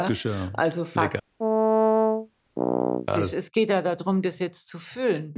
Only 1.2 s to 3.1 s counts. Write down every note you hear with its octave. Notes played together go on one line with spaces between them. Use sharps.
A3
B1